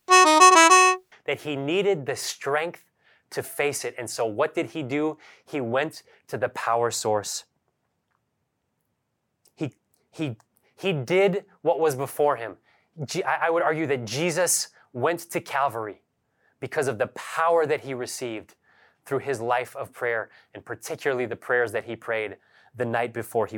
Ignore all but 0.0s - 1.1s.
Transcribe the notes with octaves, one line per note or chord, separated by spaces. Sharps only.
F#4
D#4
F#4
F#4
E4
F#4